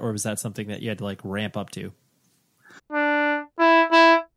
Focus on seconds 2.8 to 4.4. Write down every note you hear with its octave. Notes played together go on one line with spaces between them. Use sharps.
D4
E4
E4